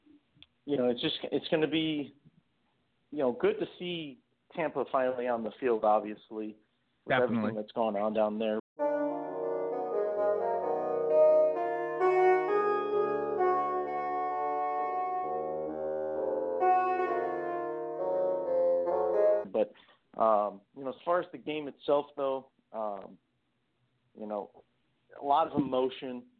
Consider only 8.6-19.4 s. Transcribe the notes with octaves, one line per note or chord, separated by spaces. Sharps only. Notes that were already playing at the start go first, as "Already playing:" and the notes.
D#3 D4
F4
F#2
D4
F#2 B3
G#3
F#2 G#3
G#3
A#3
D#3 B3
F#2 D#4
D#3 F4
D#3 F#4
D2 G#4
D2 G#4
D2 F#4
D3 F#4
D3
D#2
D#2
D#2
F2
F2 F#4
F#4
D#3 F4
D#3
F2 F#3
F2 F3
F3
F2 F#3
G#3